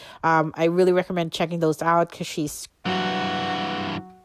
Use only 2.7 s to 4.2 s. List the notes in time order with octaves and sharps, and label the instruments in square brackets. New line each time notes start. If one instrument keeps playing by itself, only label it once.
[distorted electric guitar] G2 E3 [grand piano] F#3 [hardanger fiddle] F#4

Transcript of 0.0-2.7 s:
Um, I really recommend checking those out because she's